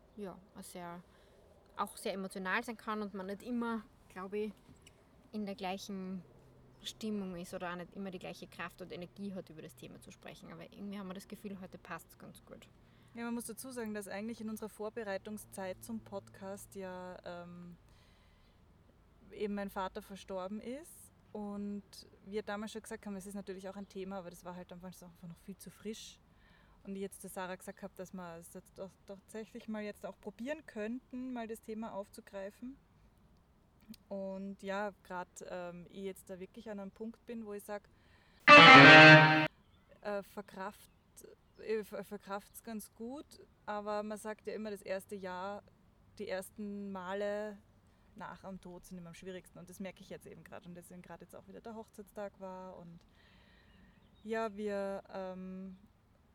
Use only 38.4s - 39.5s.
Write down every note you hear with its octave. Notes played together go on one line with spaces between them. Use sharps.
D4
E3
C4
C#3
D#3